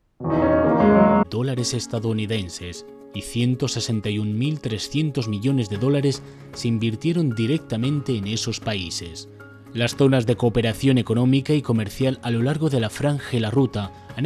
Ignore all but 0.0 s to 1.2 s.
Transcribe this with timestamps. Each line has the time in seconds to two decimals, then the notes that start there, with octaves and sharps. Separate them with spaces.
0.20 E2 B2
0.30 D#4
0.42 C#4
0.64 E2 C#3 E3 A#3
0.80 G#3
0.95 F#3